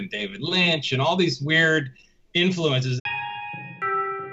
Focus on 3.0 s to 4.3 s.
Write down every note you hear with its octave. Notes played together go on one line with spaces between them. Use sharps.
G#5 A#5
G4 E6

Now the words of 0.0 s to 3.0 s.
and David Lynch and all these weird influences